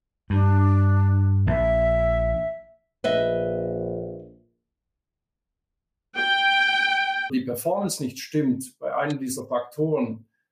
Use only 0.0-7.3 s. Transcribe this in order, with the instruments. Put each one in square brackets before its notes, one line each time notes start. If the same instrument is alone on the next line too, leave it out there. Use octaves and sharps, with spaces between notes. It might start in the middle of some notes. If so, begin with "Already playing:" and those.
[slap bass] G2 [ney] D4
[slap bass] A#1 [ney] E5
[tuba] A#1 [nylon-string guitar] B4 D#5 E5
[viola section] G5